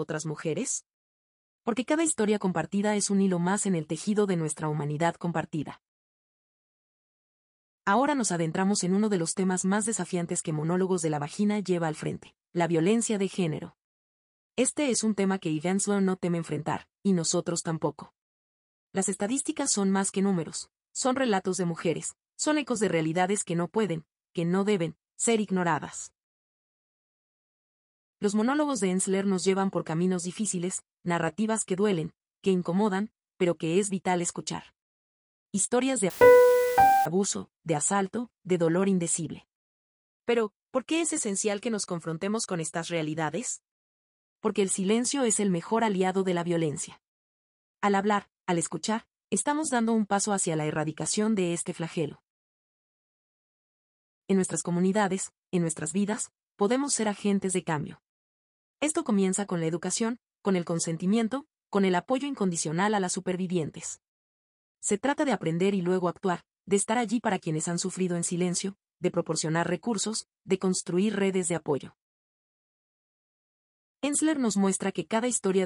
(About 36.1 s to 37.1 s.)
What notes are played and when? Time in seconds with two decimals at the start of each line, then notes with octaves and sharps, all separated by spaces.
36.21 B4
36.78 G5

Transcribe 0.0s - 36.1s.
otras mujeres? Porque cada historia compartida es un hilo más en el tejido de nuestra humanidad compartida. Ahora nos adentramos en uno de los temas más desafiantes que Monólogos de la Vagina lleva al frente, la violencia de género. Este es un tema que Evanslow no teme enfrentar, y nosotros tampoco. Las estadísticas son más que números, son relatos de mujeres, son ecos de realidades que no pueden, que no deben, ser ignoradas. Los monólogos de Ensler nos llevan por caminos difíciles, narrativas que duelen, que incomodan, pero que es vital escuchar. Historias de